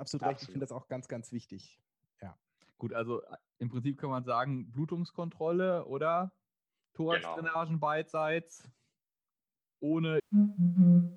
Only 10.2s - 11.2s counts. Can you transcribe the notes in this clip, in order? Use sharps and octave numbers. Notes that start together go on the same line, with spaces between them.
G#3
F3
F#3
F3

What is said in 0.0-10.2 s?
absolut, absolut. recht, ich finde das auch ganz, ganz wichtig. Gut, also äh, im Prinzip kann man sagen, Blutungskontrolle oder Thoraxdrainagen genau. beidseits, ohne